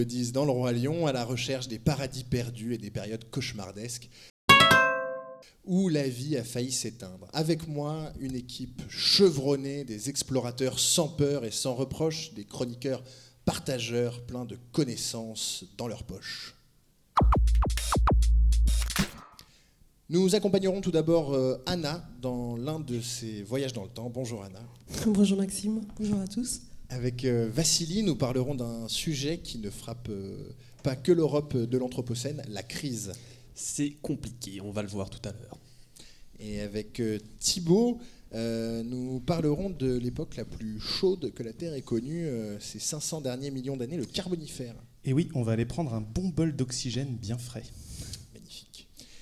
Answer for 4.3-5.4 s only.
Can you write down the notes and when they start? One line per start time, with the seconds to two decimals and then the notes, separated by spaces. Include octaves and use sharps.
4.49 C#5
4.60 E5
4.71 C5